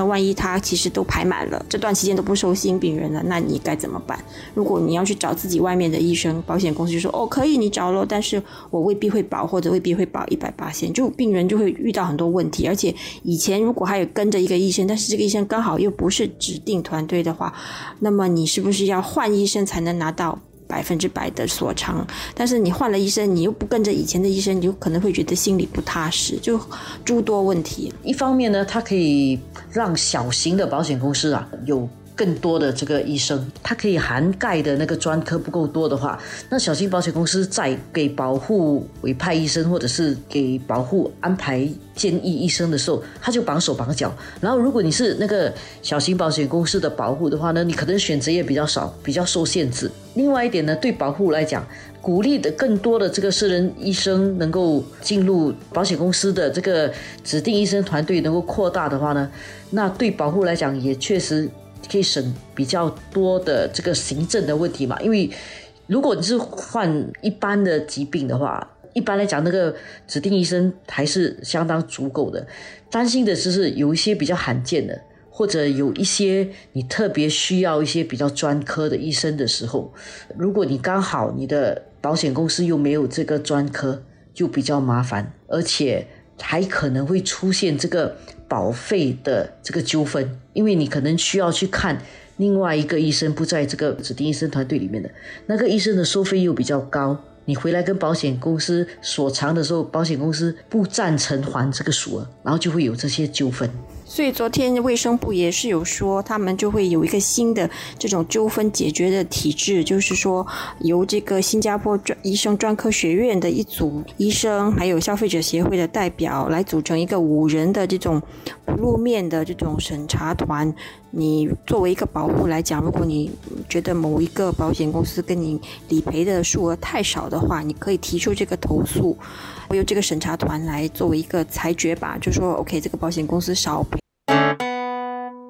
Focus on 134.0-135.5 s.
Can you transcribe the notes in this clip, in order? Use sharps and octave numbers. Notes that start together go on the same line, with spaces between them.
D3 A3 C#4
B3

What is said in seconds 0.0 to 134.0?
万一他其实都排满了，这段期间都不收新病人了，那你该怎么办？如果你要去找自己外面的医生，保险公司就说：“哦，可以，你找了，但是我未必会保，或者未必会保一百八险。”就病人就会遇到很多问题。而且以前如果还有跟着一个医生，但是这个医生刚好又不是指定团队的话，那么你是不是要换医生才能拿到？百分之百的所长，但是你换了医生，你又不跟着以前的医生，你就可能会觉得心里不踏实，就诸多问题。一方面呢，它可以让小型的保险公司啊有。更多的这个医生，他可以涵盖的那个专科不够多的话，那小型保险公司在给保护委派医生或者是给保护安排建议医生的时候，他就绑手绑脚。然后，如果你是那个小型保险公司的保护的话呢，你可能选择也比较少，比较受限制。另外一点呢，对保护来讲，鼓励的更多的这个私人医生能够进入保险公司的这个指定医生团队能够扩大的话呢，那对保护来讲也确实。可以省比较多的这个行政的问题嘛？因为如果你是患一般的疾病的话，一般来讲那个指定医生还是相当足够的。担心的就是有一些比较罕见的，或者有一些你特别需要一些比较专科的医生的时候，如果你刚好你的保险公司又没有这个专科，就比较麻烦，而且还可能会出现这个。保费的这个纠纷，因为你可能需要去看另外一个医生不在这个指定医生团队里面的那个医生的收费又比较高，你回来跟保险公司索偿的时候，保险公司不赞成还这个数额，然后就会有这些纠纷。所以昨天卫生部也是有说，他们就会有一个新的这种纠纷解决的体制，就是说由这个新加坡专医生专科学院的一组医生，还有消费者协会的代表来组成一个五人的这种不露面的这种审查团。你作为一个保护来讲，如果你觉得某一个保险公司跟你理赔的数额太少的话，你可以提出这个投诉，由这个审查团来作为一个裁决吧，就说 OK，这个保险公司少赔。